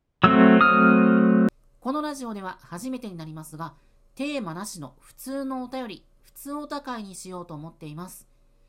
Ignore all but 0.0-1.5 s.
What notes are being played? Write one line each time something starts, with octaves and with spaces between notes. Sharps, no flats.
F#3 A3 C4 E6
D#6 F6